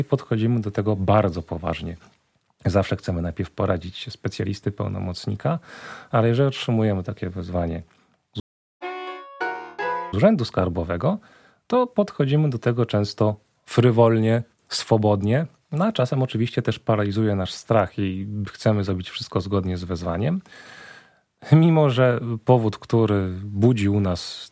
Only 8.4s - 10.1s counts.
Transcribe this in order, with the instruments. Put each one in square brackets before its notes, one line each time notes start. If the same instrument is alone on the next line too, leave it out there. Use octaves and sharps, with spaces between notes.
[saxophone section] D4 F4 F#4
[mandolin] C#5
[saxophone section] D#2 F4 [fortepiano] F#4 A#4 F#6
[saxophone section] F3 [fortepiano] G#4 B4 [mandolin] A5 B5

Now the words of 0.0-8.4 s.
podchodzimy do tego bardzo poważnie. Zawsze chcemy najpierw poradzić się specjalisty, pełnomocnika, ale jeżeli otrzymujemy takie wezwanie z